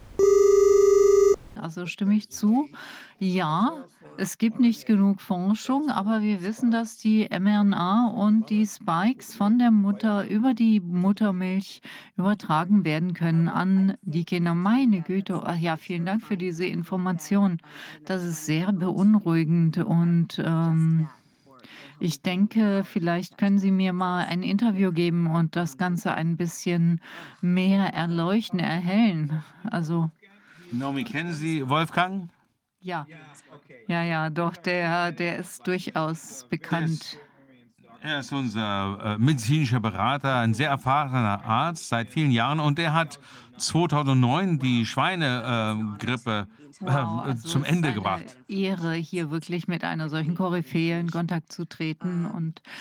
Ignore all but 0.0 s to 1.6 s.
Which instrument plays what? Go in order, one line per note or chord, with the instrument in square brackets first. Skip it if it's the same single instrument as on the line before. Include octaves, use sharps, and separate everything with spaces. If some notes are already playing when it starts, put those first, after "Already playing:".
[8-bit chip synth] G4 G#4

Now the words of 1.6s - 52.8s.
Also stimme ich zu. Ja, es gibt nicht genug Forschung, aber wir wissen, dass die mRNA und die Spikes von der Mutter über die Muttermilch übertragen werden können an die Kinder. Meine Güte, ach ja, vielen Dank für diese Information. Das ist sehr beunruhigend und ähm, ich denke, vielleicht können Sie mir mal ein Interview geben und das Ganze ein bisschen mehr erleuchten, erhellen. Also Naomi, kennen Sie Wolfgang? Ja, ja, ja, doch, der, der ist durchaus bekannt. Er ist unser äh, medizinischer Berater, ein sehr erfahrener Arzt seit vielen Jahren und er hat 2009 die Schweinegrippe äh, Wow, äh, also zum es ist Ende eine gebracht. Ehre, hier wirklich mit einer solchen Koryphäe in Kontakt zu treten und